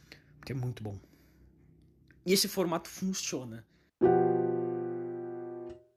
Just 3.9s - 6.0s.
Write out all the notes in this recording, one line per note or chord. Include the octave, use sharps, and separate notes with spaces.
B2 F3 G4 F#5